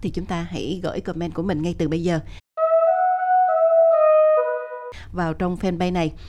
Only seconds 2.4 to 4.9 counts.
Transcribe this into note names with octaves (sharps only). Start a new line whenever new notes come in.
E5
F#5
F#5
E5
D#5
B4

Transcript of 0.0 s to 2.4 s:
thì chúng ta hãy gửi comment của mình ngay từ bây giờ